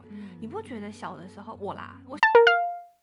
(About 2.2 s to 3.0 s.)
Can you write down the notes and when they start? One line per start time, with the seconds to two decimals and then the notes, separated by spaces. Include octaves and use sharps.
2.23 A5
2.35 A#4
2.47 F5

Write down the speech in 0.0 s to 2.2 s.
嗯，你不觉得小的时候我啦，我。